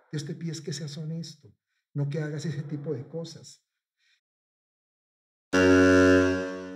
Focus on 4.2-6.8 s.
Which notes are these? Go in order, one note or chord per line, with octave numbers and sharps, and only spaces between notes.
F#2